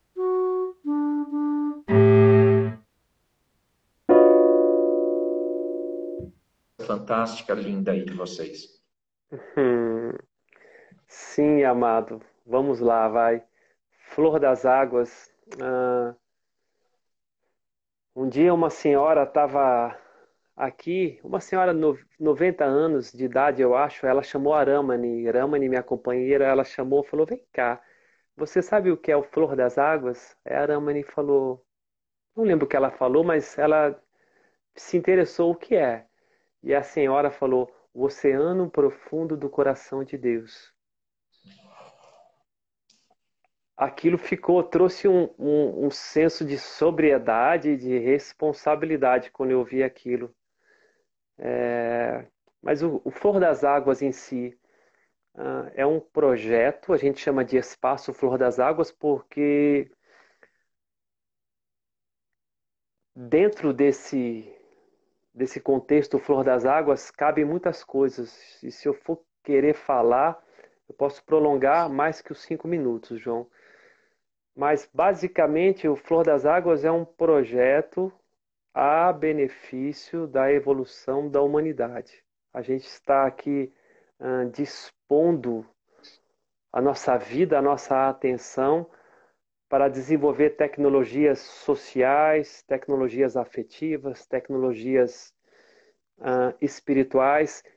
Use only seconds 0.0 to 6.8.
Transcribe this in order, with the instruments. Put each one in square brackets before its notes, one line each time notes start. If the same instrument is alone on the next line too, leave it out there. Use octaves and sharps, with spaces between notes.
[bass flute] F#4
D4
D4
[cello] A2 [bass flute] G4
[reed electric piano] D4 F4 F#4 B4 C#5 D#5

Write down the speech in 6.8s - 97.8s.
fantástica, linda aí de vocês. Sim, amado. Vamos lá, vai. Flor das Águas. Ah, um dia uma senhora estava aqui, uma senhora no, 90 anos de idade, eu acho, ela chamou a Ramani, Ramani, minha companheira, ela chamou, falou, vem cá, você sabe o que é o Flor das Águas? Aí a Ramani falou, não lembro o que ela falou, mas ela se interessou o que é. E a senhora falou, o oceano profundo do coração de Deus aquilo ficou, trouxe um, um, um, senso de sobriedade, de responsabilidade quando eu vi aquilo. É, mas o, o, Flor das Águas em si uh, é um projeto, a gente chama de Espaço Flor das Águas, porque dentro desse, desse contexto Flor das Águas cabem muitas coisas. E se eu for querer falar, eu posso prolongar mais que os cinco minutos, João. Mas, basicamente, o Flor das Águas é um projeto a benefício da evolução da humanidade. A gente está aqui uh, dispondo a nossa vida, a nossa atenção para desenvolver tecnologias sociais, tecnologias afetivas, tecnologias uh, espirituais